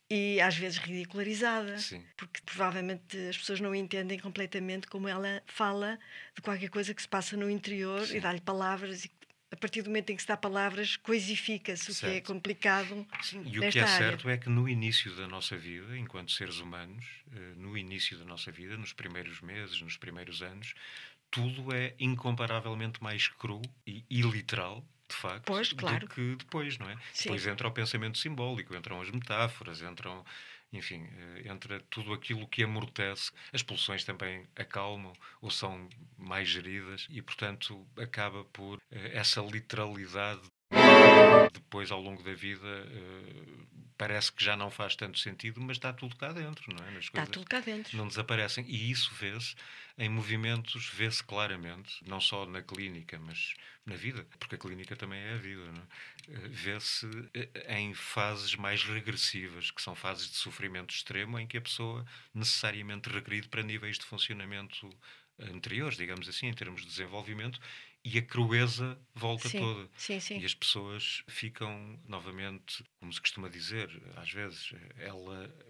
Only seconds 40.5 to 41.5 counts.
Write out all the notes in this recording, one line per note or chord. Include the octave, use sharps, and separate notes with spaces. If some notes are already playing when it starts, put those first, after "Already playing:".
B2 G#3 C4 E4 A4
C#5
D#5
D#5
D5